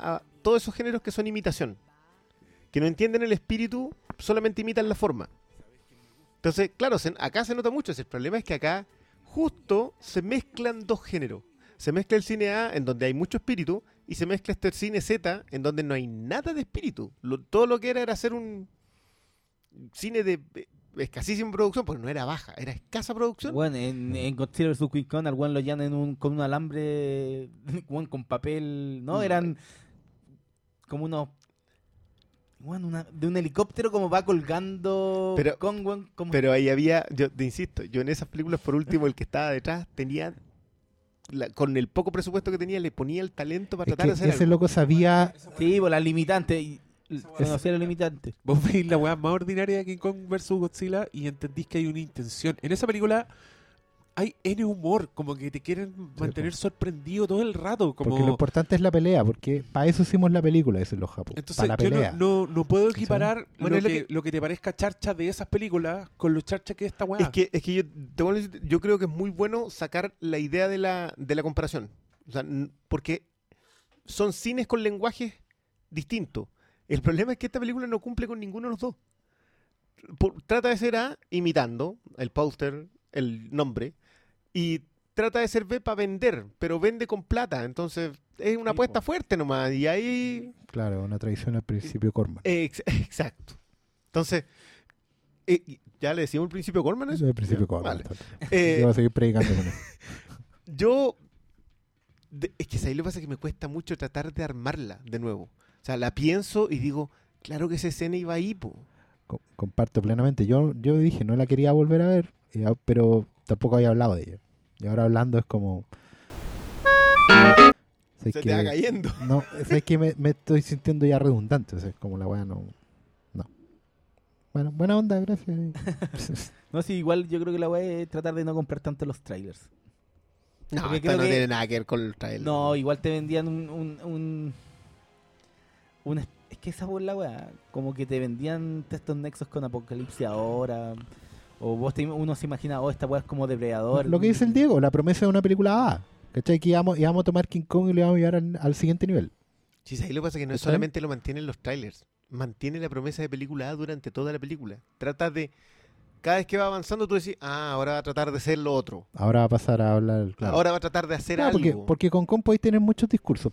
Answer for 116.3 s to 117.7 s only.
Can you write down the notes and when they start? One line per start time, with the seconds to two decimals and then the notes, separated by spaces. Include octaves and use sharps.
116.86 C#5
117.16 D6
117.29 A2 G3 E4 A#4 D5 G5
117.44 D#5
117.57 B3 C#4 G#4 D#6 E6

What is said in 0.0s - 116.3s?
a todos esos géneros que son imitación. Que no entienden el espíritu, solamente imitan la forma. Entonces, claro, se- acá se nota mucho. El problema es que acá justo se mezclan dos géneros. Se mezcla el cine A, en donde hay mucho espíritu, y se mezcla este cine Z, en donde no hay nada de espíritu. Lo- todo lo que era era hacer un cine de escasísima producción, porque no era baja, era escasa producción. Bueno, en, en Godzilla vs. King Kong al lo llenan en un, con un alambre, con papel, ¿no? Eran como unos... Weón, una- de un helicóptero como va colgando Pero- con, weón, como... Pero ahí había, yo te insisto, yo en esas películas, por último, el que estaba detrás tenía, la- con el poco presupuesto que tenía, le ponía el talento para Es tratar que de hacer ese algo. loco sabía, Sí, por las limitantes. y- Conocía las limitantes. Vos veis la weá más ordinaria de King Kong vs Godzilla y entendís que hay una intención. En esa película hay N humor, como que te quieren mantener sorprendido todo el rato. Como... porque lo importante es la pelea, porque para eso hicimos la película, dicen los japos, Entonces para la yo pelea. no, no, no puedo equiparar Bueno, lo, que, que- lo que te parezca charcha de esas películas con los charchas que es esta weá. Es que, es que yo, te vuelvo a decir, yo creo que es muy bueno sacar la idea de la, de la comparación. O sea, porque son cines con lenguajes distintos. El problema es que esta película no cumple con ninguno de los dos. Por- trata de ser A imitando el póster, el nombre, y trata de ser B para vender, pero vende con plata. Entonces es una Sí, apuesta fuerte nomás. Y ahí Claro, una tradición al principio Corman. Ex- exacto. Entonces, eh, ¿ya le decimos el principio Corman eso? Eso es el principio Corman. vale. Eh, Yo voy a seguir predicando con eso. yo. de- es que ahí lo que pasa es que me cuesta mucho tratar de armarla de nuevo. O sea, la pienso y digo, claro que esa escena iba ahí, po. Co- comparto plenamente. Yo, yo dije, no la quería volver a ver, a- pero tampoco había hablado de ella. Y ahora hablando es como...